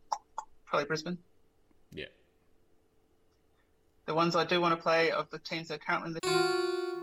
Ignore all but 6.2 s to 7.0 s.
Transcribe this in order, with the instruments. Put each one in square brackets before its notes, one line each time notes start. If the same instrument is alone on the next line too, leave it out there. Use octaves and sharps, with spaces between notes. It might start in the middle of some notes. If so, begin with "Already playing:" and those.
[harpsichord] F4 F#4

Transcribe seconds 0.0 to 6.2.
probably Brisbane. Yeah. The ones I do want to play of the teams that are currently in the